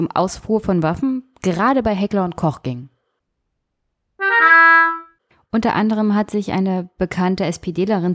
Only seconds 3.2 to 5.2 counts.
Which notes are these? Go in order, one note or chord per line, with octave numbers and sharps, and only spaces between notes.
G4
A#4
E4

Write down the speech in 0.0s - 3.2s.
um Ausfuhr von Waffen gerade bei Heckler und Koch ging.